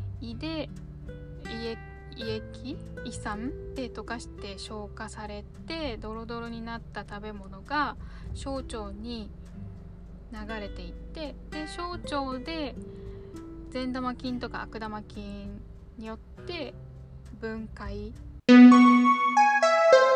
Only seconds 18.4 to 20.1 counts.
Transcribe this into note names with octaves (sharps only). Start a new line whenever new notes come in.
B3
C#6
G#5
E5
C5